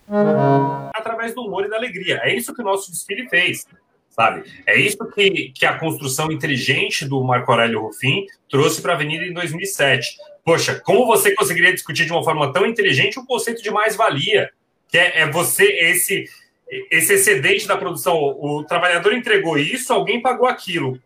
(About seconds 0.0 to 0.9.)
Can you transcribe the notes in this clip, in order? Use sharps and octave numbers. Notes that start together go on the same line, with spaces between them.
G#3
D#3
C#3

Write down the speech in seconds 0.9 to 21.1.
através do humor e da alegria. É isso que o nosso desfile fez, sabe? É isso que, que a construção inteligente do Marco Aurélio Rufin trouxe para a Avenida em 2007. Poxa, como você conseguiria discutir de uma forma tão inteligente o conceito de mais-valia? Que é, é você, esse esse excedente da produção, o trabalhador entregou isso, alguém pagou aquilo.